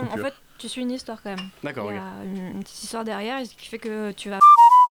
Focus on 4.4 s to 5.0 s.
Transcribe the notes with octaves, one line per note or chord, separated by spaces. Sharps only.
D6
A#5
B5